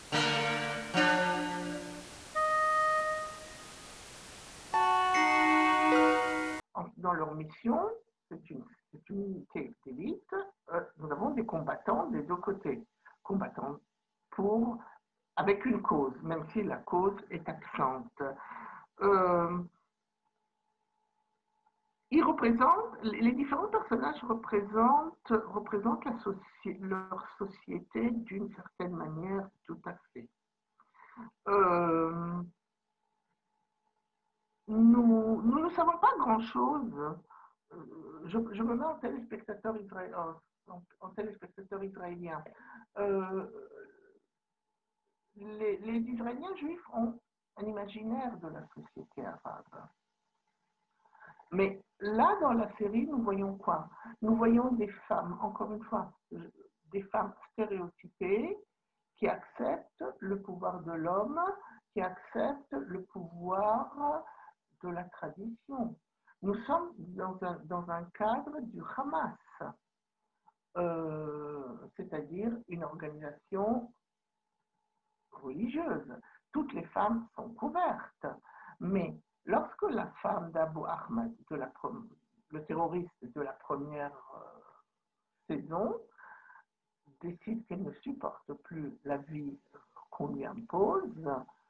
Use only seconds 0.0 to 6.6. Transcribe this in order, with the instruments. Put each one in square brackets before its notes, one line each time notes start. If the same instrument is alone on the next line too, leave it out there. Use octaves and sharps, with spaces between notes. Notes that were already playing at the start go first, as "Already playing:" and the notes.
[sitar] D3 A3 A#4
F3 D4
[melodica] D#5
[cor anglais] F#4 [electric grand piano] A5
[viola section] D#4 [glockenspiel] A#6 C7 C#7
[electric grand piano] B4 F6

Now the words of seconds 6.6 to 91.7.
dans leur mission. C'est une, unité d'élite. Euh, nous avons des combattants des deux côtés. Combattants pour, avec une cause, même si la cause est absente. Euh, ils représentent, les différents personnages représentent, leur société d'une certaine manière tout à fait. Euh, nous, ne savons pas grand-chose. Euh, je, me mets en téléspectateur, israélien. En, téléspectateur israélien. Euh, les Israéliens juifs ont un imaginaire de la société arabe. Mais là, dans la série, nous voyons quoi? Nous voyons des femmes, encore une fois, des femmes stéréotypées qui acceptent le pouvoir de l'homme, qui acceptent le pouvoir de la tradition. Nous sommes dans un, cadre du Hamas, euh, c'est-à-dire une organisation religieuse. Toutes les femmes sont couvertes, mais lorsque la femme d'Abu la, le terroriste de la première euh, saison, décide qu'elle ne supporte plus la vie qu'on lui impose,